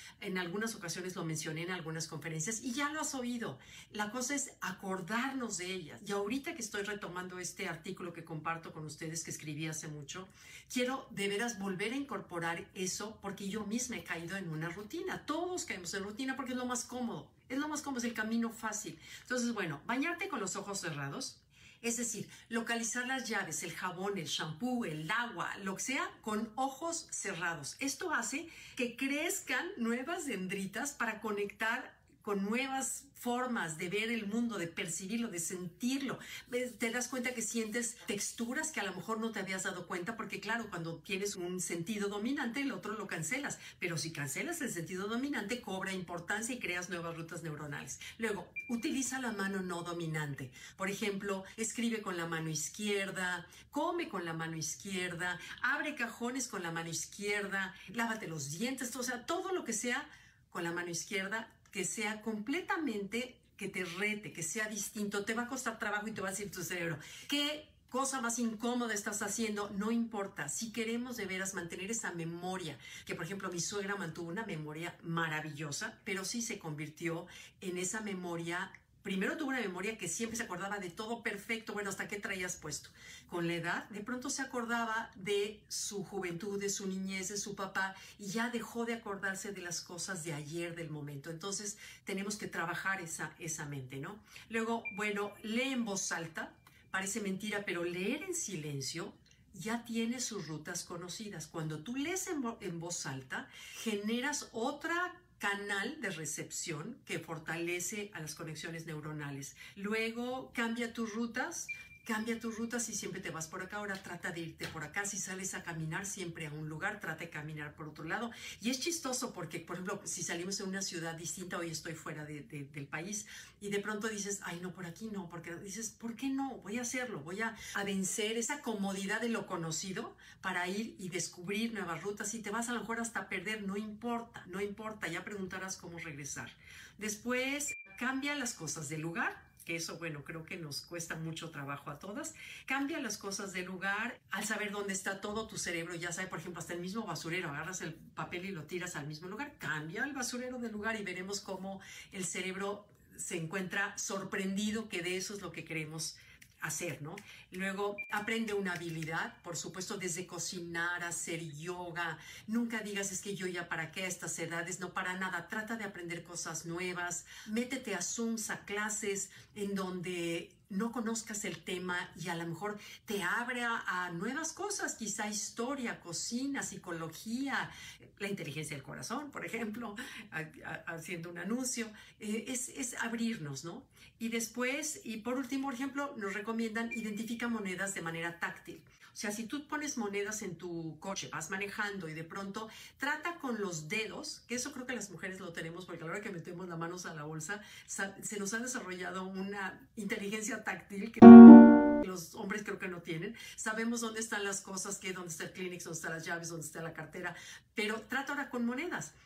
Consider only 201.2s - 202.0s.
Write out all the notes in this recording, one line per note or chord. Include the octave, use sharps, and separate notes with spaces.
A#3 F#4
D4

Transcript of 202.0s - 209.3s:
los hombres creo que no tienen. Sabemos dónde están las cosas, que dónde está el Kleenex, dónde están las llaves, dónde está la cartera, pero trata ahora con monedas.